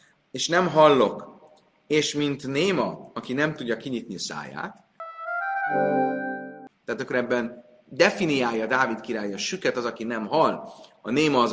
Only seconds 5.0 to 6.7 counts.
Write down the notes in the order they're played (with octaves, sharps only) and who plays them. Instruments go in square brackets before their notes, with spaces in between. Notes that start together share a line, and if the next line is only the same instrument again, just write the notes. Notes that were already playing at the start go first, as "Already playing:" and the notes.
Already playing: [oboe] E5
F5
G5
G5
F#5
[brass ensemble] D3 G3 C4 [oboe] G5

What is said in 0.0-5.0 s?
és nem hallok, és mint néma, aki nem tudja kinyitni száját,